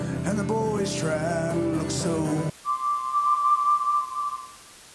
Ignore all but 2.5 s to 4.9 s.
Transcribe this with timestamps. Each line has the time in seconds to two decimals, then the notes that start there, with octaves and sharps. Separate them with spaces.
2.66 C6 D6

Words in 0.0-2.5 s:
and the boys try to look so